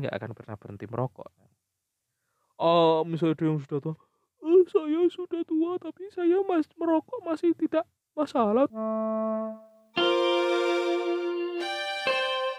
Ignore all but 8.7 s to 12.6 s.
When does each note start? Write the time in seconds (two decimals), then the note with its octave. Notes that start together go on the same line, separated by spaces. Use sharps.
8.71 A3
9.97 F4 A#4 C5 D6
11.58 D5 G5
12.07 C5